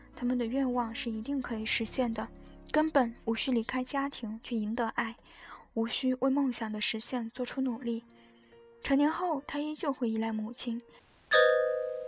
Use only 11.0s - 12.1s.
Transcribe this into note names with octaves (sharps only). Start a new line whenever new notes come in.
B4 C5 D#5 D#6 G#6 A6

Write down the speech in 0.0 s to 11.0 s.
他们的愿望是一定可以实现的，根本无需离开家庭去赢得爱，无需为梦想的实现做出努力。成年后，他依旧会依赖母亲。